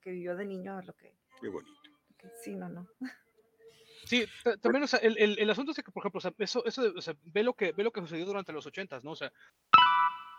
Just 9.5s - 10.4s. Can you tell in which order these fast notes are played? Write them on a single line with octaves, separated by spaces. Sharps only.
E6 B5 F#6 D6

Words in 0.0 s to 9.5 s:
que vivió de niño, lo que... Qué bonito. sí, no, no. Sí, también, o sea, el, el, el, asunto es que, por ejemplo, o sea, eso, eso o sea, ve, lo que, ve lo que sucedió durante los ochentas, ¿no? O sea,